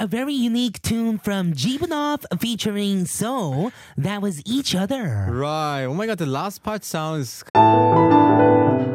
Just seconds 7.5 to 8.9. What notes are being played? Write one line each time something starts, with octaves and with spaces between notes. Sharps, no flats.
A2 A5
B3
E3 B5
D4 A5
A2
B4
B3
C3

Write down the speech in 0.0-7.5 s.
a very unique tune from Jibanov featuring So. That was Each Other. Right. Oh my god, the last part sounds